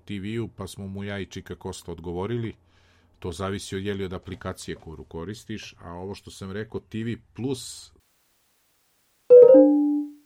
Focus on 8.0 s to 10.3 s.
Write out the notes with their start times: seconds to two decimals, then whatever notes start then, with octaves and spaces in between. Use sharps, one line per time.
9.30 B4
9.36 D5
9.42 A#4
9.48 C5
9.54 D4